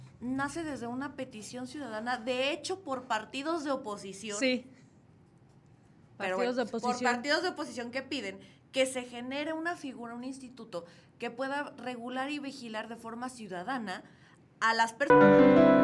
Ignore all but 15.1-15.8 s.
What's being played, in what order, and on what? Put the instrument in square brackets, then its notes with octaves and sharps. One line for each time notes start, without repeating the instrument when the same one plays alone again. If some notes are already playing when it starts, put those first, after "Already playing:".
Already playing: [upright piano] D3 [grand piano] B4
[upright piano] G3
C4
E4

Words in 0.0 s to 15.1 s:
nace desde una petición ciudadana, de hecho por partidos de oposición. sí. Pero Partidos bueno, de oposición. Por partidos de oposición que piden que se genere una figura, un instituto que pueda regular y vigilar de forma ciudadana a las,